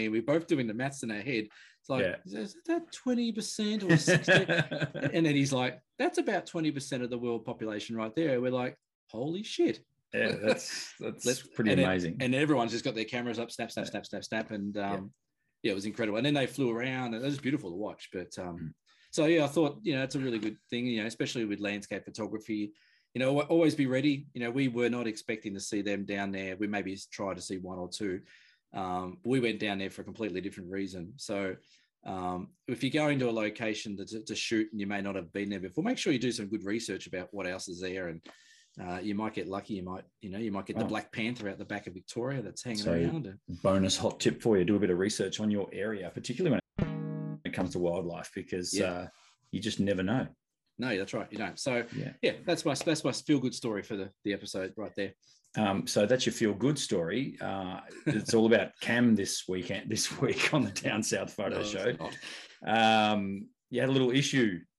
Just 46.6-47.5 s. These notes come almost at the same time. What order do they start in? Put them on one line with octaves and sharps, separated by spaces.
G3 D#3 C#4 G#3